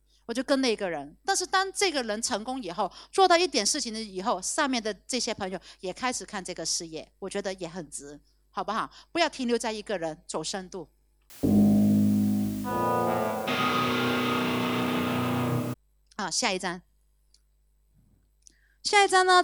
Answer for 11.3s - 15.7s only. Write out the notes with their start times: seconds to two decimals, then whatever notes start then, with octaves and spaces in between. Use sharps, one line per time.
11.43 G#1
12.66 F2 A#2 B3 B4 C5
13.05 A2
13.48 B2 D#3